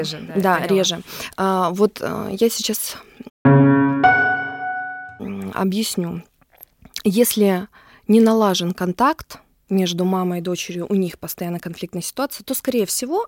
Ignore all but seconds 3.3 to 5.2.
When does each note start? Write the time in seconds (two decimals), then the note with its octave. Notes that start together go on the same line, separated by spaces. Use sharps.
3.45 C#3
4.04 F#5